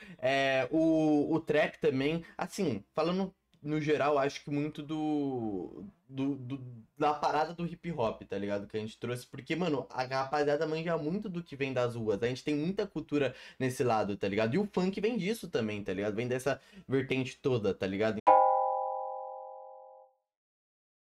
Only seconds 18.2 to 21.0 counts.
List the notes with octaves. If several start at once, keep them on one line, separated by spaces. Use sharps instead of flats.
C5 D#5 G5 G#5 B5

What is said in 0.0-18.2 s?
É, o, o trap também. Assim, falando no geral, acho que muito do, do, do- da parada do hip hop, tá ligado? Que a gente trouxe. Porque, mano, a rapaziada manja muito do que vem das ruas. A gente tem muita cultura nesse lado, tá ligado? E o funk vem disso também, tá ligado? Vem dessa vertente toda, tá ligado?